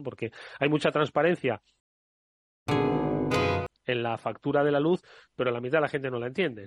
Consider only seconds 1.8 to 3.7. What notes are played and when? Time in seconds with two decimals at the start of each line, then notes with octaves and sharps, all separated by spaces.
2.68 G#1 B2 D3 G#4
3.31 F#2 F3 G#3 A#4 B4 F5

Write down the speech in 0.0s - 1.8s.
porque hay mucha transparencia